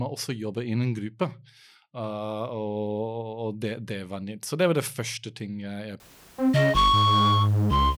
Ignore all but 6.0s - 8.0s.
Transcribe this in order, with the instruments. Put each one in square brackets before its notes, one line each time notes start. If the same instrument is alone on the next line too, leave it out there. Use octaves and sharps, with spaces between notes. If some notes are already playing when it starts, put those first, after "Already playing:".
[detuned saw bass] C4
[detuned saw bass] C#3 [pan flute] D#5
[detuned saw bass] G1 [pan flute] C#6
[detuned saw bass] G#2
[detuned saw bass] C#2 [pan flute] C6